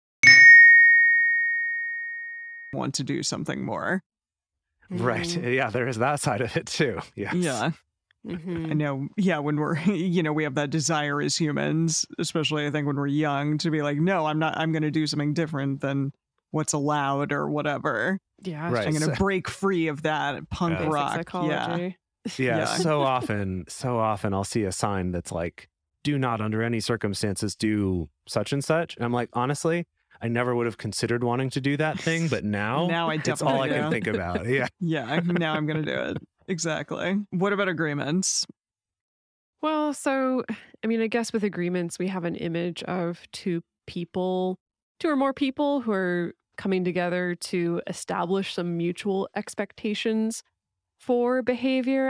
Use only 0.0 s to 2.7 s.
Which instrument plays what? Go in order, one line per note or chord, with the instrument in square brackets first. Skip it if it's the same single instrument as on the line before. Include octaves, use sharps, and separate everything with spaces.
[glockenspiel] A#6 C#7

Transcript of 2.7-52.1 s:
want to do something more. Right. Mm, Yeah, there is that side of it too. Yes. Yeah. mhm. I know. Yeah. When we're, you know, we have that desire as humans, especially I think when we're young, to be like, no, I'm not, I'm going to do something different than what's allowed or whatever. Yeah, Right. I'm going to So- break free of that punk Yeah. basic rock. Yeah. Yeah, Yeah. so often, so often I'll see a sign that's like, do not under any circumstances do such and such. And I'm like, honestly, I never would have considered wanting to do that thing, but now, Now I it's all I definitely can think about. Yeah. Yeah. Now I'm going to do it. Exactly. What about agreements? Well, so I mean, I guess with agreements, we have an image of two people, two or more people who are coming together to establish some mutual expectations for behavior.